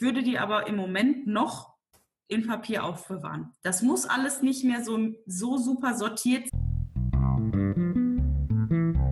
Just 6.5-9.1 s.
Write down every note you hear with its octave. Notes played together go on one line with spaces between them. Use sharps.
E1
B1
C2
A2
G2
F3
B3
C#2
A2
E3
C2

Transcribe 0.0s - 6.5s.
würde die aber im Moment noch in Papier aufbewahren. Das muss alles nicht mehr so, so super sortiert